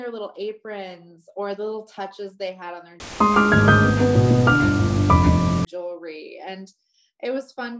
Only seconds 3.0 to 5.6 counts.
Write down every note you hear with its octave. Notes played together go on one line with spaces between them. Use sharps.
G#3 C6 D#6
G#3 D6 F6
G#1 F6 G#6
G#1 D#6 G6
B3
B3
B2
B2
D3 D6 F6
G1
G1
G2
F1 B5 D6
F1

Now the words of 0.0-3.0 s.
their little aprons or the little touches they had on their